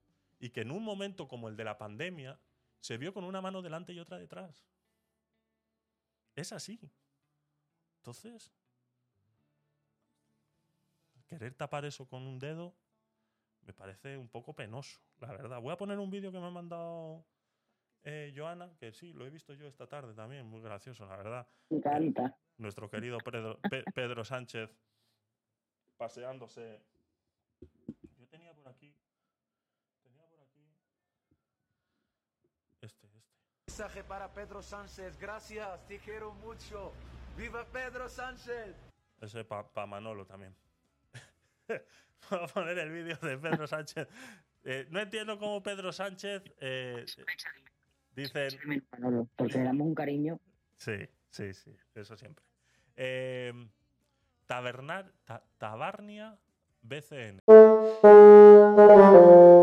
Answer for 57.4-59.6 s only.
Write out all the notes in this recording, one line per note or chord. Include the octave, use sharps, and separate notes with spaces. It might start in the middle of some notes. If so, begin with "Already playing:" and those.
A3
G#3
G#3
G#3
G3
F3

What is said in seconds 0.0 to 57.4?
y que en un momento como el de la pandemia se vio con una mano delante y otra detrás. Es así. Entonces, querer tapar eso con un dedo me parece un poco penoso, la verdad. Voy a poner un vídeo que me ha mandado eh, Joana, que sí, lo he visto yo esta tarde también, muy gracioso, la verdad. Me encanta. Nuestro querido Pedro, Pe- Pedro Sánchez paseándose. Yo tenía por aquí. Tenía por aquí. Este, este. Mensaje para Pedro Sánchez, gracias, te quiero mucho. ¡Viva Pedro Sánchez! Ese para Manolo también. Voy a poner el vídeo de Pedro Sánchez. Eh, no entiendo cómo Pedro Sánchez. eh, dicen. Manolo, porque le damos un cariño. Sí, sí, sí, eso siempre. Eh, Tabernar, Ta- Tabarnia BCN.